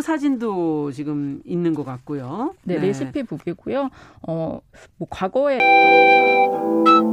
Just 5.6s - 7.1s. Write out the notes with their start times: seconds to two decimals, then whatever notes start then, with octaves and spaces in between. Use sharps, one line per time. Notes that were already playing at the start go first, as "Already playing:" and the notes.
Already playing: C3 E3 G3 C4 G5
5.82 G2 F3 B3
6.17 B2 G3 C4 E4
6.51 A2 E3 G3
6.86 A2 F3 A3 E6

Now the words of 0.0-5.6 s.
사진도 지금 있는 것 같고요. 네, 네. 레시피 북이고요. 어, 뭐 과거의